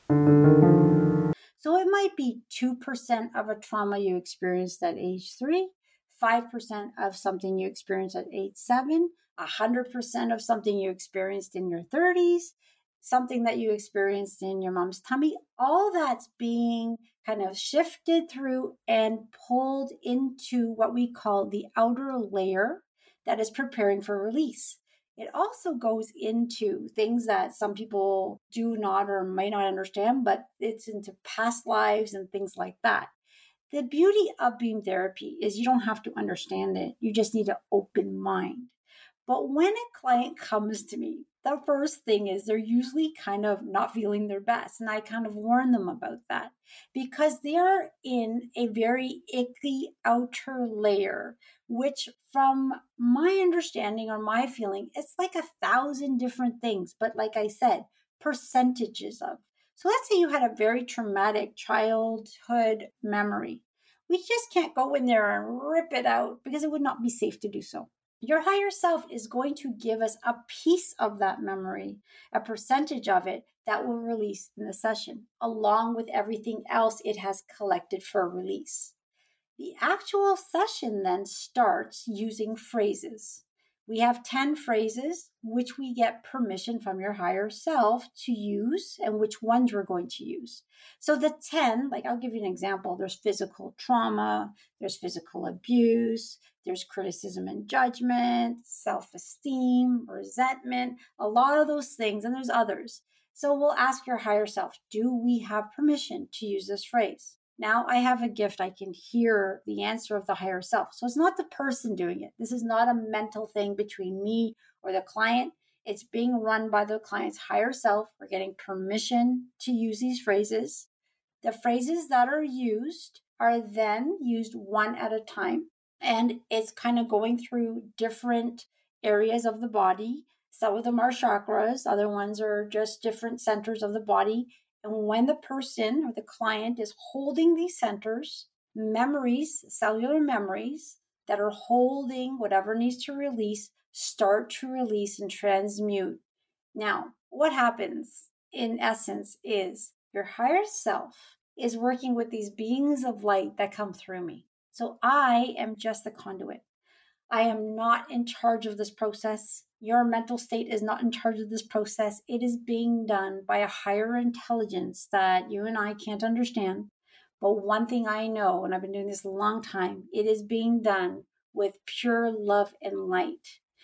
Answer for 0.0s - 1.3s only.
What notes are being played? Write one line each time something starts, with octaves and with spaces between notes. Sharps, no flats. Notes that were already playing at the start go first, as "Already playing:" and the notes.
D3
D3
D#3
F3